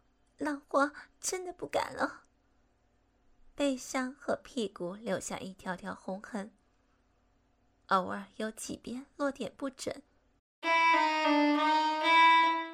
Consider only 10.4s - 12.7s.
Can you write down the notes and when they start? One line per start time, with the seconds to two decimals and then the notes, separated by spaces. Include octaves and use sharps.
10.63 E4
10.93 D#4
11.24 D4
11.56 D#4
12.03 E4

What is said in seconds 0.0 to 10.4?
老黄真的不敢了。背上和屁股留下一条条红痕，偶尔有几鞭落点不准。